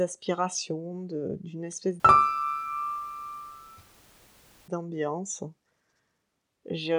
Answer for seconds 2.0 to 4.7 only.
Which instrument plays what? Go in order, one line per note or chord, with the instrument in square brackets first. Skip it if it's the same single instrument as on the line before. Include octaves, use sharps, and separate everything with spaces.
[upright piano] D6 E6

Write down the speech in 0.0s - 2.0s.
aspirations, d'une espèce